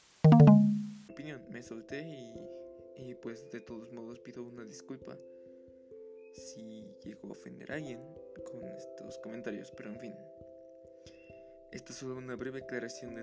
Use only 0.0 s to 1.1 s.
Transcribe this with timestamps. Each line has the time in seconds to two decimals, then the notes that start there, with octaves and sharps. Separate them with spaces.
0.24 D#3
0.32 A#3
0.40 D3
0.47 G#3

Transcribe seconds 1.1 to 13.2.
opinión. Me solté y, y pues de todos modos pido una disculpa si llego a ofender a alguien con estos comentarios. Pero en fin. Esto es solo una breve aclaración de